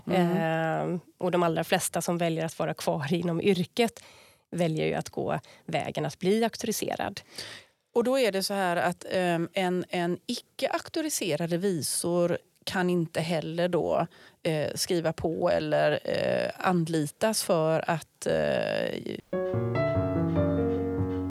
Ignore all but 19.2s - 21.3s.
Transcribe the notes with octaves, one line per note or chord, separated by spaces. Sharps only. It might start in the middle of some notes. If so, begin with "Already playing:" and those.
F#3 C#5
A#2
D3 E5
F#2
E3
F#2 D5
A#3
A#3
F#2